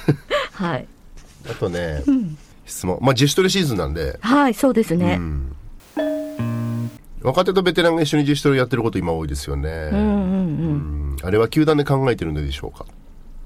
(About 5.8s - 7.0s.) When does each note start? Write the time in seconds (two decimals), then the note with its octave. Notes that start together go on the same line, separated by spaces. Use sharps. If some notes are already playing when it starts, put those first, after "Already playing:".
5.97 D4 D#5
6.39 A#2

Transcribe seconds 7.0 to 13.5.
若手とベテランが一緒に自主トレやってること今多いですよね、うんうんうんうん。あれは球団で考えてるのでしょうか？